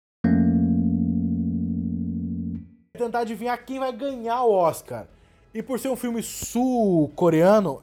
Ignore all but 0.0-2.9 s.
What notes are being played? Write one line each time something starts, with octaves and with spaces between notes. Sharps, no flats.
F2 F3 A3 A#3 C#4